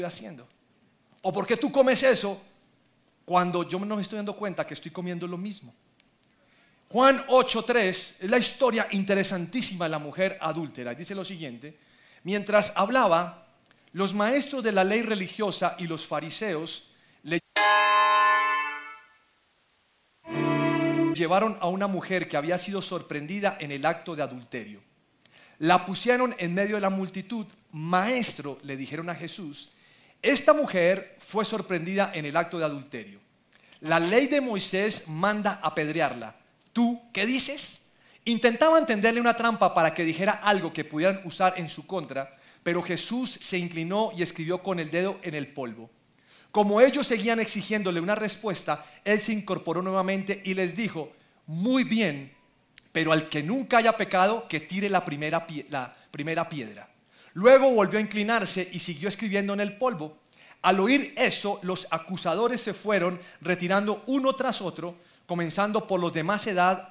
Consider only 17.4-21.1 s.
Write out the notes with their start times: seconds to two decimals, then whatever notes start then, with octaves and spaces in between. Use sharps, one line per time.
17.56 D4 G#4 A4 D#5 C6
20.29 D3 A#3 E4 F#4